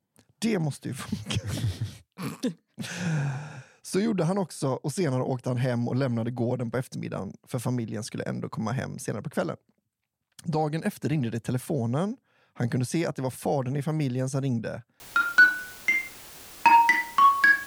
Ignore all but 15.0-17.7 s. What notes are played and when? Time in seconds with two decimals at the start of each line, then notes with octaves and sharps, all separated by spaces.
15.16 F6
15.38 F#6
15.88 C7
16.66 A#5
16.89 B6
17.18 C#6
17.44 G#6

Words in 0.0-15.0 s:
Det måste ju funka. Så gjorde han också och senare åkte han hem och lämnade gården på eftermiddagen för familjen skulle ändå komma hem senare på kvällen. Dagen efter ringde det i telefonen. Han kunde se att det var fadern i familjen som ringde.